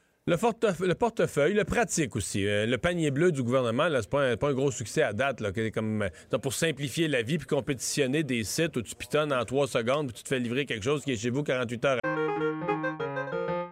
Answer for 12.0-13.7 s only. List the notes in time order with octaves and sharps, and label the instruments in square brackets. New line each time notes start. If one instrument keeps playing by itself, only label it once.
[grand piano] D#3 [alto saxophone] C5
[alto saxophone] A#4
G#4
[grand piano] D#3 [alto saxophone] A#4
[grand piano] F3
[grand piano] D#3 [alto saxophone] G#4
[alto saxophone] C5
[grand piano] C#3 [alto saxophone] A#4
[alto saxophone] C5
C5
[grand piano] F3 [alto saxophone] A#4
[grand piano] F3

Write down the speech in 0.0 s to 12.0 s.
Le, portefeuille, le portefeuille, le pratique aussi. Euh, le panier bleu du gouvernement, là, c'est pas, un- pas un gros succès à date. Là, comme, euh, pour simplifier la vie puis compétitionner des sites où tu pitonnes en trois secondes puis tu te fais livrer quelque chose qui est chez vous 48 heures